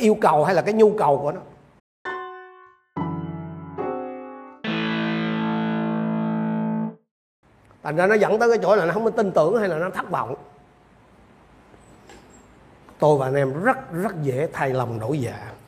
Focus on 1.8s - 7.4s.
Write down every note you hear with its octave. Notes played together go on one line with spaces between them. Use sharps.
F#4 C6 F#6 A6
F#2 D3 E3 B5
C4 D4 F#4 G#4
E3 A3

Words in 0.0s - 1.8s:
yêu cầu hay là cái nhu cầu của nó.